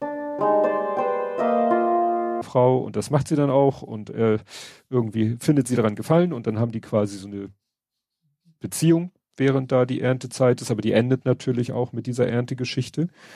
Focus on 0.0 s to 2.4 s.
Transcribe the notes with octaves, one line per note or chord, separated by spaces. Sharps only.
D4
G3 G#3 D#4
C5 D5
B4 C5 G5
A#3 D#5 E5
F4